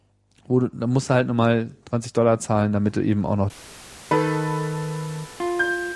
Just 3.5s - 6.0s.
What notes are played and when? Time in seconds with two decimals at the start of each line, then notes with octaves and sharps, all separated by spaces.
4.11 D#3 D#4 A4 B4
5.40 F4
5.59 G6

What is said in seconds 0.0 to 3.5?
wo du, dann musst du halt nochmal 20 Dollar zahlen, damit du eben auch noch